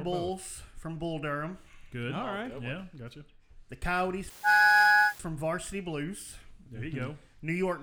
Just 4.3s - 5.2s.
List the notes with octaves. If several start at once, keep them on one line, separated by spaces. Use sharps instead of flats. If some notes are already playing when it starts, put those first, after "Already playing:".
G#5 F#6 G#6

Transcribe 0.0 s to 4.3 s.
both. Bulls from Bull Durham, good. All right. yeah, gotcha. the Coyotes